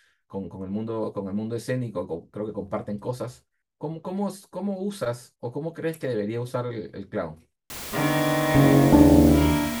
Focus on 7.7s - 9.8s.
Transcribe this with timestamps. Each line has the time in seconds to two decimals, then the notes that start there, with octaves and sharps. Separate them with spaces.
7.93 D3 D#3 B3
8.55 F#1 C#3
8.92 D#2 D4
9.28 A#3 E4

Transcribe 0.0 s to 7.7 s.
con, con el mundo, con el mundo escénico, con- creo que comparten cosas. ¿Cómo, cómo, cómo usas o cómo crees que debería usar el, el clown?